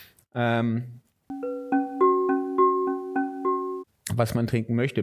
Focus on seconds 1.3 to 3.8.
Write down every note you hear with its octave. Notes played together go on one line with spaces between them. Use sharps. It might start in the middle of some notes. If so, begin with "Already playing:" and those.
Already playing: C#4
B4
C#4
F#4
C#4
F#4
C#4
C#4
F#4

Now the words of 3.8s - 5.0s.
was man trinken möchte.